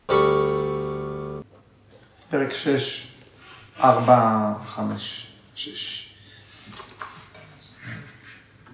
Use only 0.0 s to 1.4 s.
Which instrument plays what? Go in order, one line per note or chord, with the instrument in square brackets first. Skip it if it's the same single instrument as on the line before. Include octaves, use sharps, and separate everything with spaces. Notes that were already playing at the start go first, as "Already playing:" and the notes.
[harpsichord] D2 G3 A4 A#4 B5 C#6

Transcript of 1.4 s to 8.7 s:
פרק 6, 4, 5, 6.